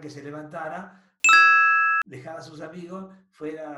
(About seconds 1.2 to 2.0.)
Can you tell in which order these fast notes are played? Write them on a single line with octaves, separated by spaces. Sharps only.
E7 E6 G#6